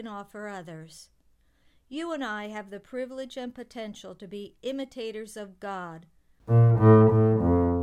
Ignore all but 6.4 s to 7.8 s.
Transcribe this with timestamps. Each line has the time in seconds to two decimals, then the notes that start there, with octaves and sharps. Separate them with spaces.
6.48 A#2
6.79 A2
7.11 A2
7.41 F2